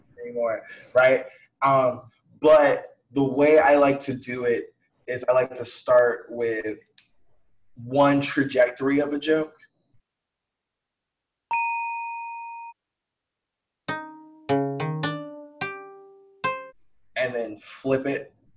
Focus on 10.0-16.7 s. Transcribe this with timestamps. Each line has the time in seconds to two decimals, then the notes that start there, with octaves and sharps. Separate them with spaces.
11.51 A#5 D#7
13.88 D#4
14.49 C#3
14.80 D#3
15.03 D4
15.61 G4
16.44 C5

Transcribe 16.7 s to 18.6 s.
and then flip it.